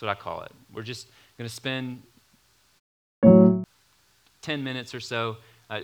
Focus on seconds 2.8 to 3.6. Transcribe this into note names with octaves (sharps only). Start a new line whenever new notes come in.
A2 F#3 C#5